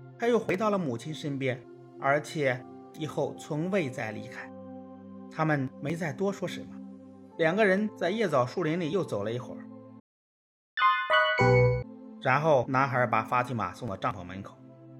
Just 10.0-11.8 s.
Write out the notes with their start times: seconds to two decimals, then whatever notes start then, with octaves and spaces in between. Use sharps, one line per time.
10.77 C6 D#6 F#6 A6
11.10 D#5 B5 C#6 F#6
11.38 B1 G4 B4 C#7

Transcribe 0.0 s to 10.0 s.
他又回到了母亲身边，而且以后从未再离开。他们没再多说什么，两个人在叶枣树林里又走了一会儿，